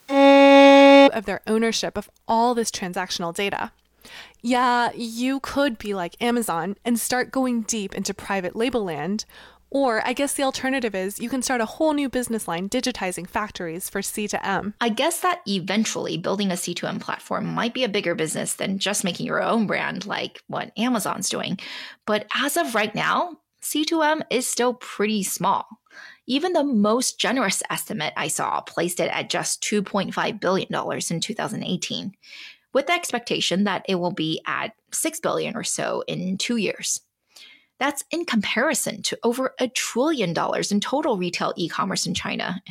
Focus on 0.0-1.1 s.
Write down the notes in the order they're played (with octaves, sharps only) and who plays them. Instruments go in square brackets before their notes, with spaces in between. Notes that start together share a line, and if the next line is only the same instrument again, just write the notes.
[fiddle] C#4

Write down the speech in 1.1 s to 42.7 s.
of their ownership of all this transactional data. Yeah, you could be like Amazon and start going deep into private label land, or I guess the alternative is you can start a whole new business line digitizing factories for C2M. I guess that eventually building a C2M platform might be a bigger business than just making your own brand like what Amazon's doing. But as of right now, C2M is still pretty small. Even the most generous estimate I saw placed it at just $2.5 billion in 2018, with the expectation that it will be at 6 billion or so in two years. That's in comparison to over a trillion dollars in total retail e commerce in China